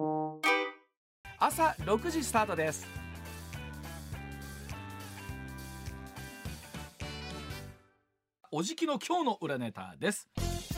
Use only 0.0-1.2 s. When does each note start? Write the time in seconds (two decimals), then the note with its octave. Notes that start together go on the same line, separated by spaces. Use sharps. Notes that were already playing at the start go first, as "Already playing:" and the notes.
Already playing: D#3
0.44 D#4 G4 B4